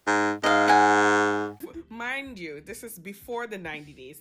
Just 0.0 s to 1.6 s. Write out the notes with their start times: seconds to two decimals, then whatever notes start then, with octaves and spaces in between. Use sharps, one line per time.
0.07 G#2
0.43 G#2 D#5 F5
0.68 F#5 G#5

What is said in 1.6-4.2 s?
bef- mind you, this is before the 90 days.